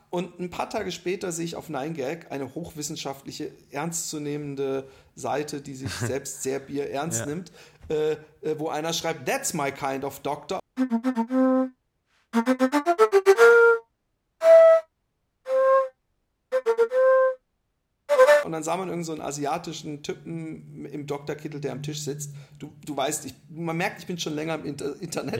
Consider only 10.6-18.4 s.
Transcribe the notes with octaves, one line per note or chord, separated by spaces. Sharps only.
C4
A#3
C4
A#3
C4
A#3
C4
C4
D4
F4
A4
G4
G4
A#4
E5
C5
C5
A#4
A#4
C5
D5
C5
D5